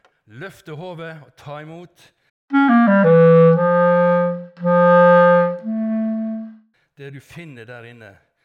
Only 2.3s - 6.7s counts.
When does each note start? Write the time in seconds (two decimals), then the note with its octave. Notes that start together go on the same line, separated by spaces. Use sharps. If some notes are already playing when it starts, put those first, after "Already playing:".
2.53 C#4
2.69 A#3
2.88 G3
3.04 E3
3.56 F3
4.60 F3
5.63 A3